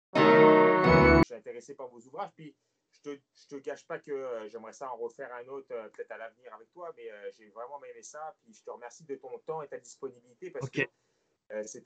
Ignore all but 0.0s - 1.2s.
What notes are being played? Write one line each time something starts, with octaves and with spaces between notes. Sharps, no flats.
D#3 F#3 A3 D#4
D2 E3 B3 C#7